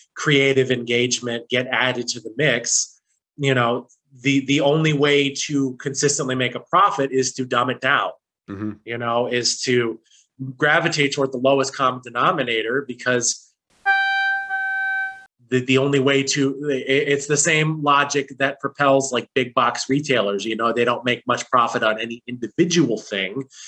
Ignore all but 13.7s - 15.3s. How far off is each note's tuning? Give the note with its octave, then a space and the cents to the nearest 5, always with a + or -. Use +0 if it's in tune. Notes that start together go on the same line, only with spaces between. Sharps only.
G5 -5
G5 -25